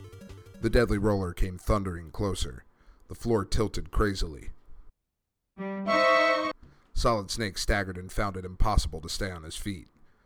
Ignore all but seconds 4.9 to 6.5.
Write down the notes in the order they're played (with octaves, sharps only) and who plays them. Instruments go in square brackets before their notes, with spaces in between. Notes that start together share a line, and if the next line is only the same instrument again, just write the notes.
[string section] G3
[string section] D#4 C5 C#6 [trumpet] E5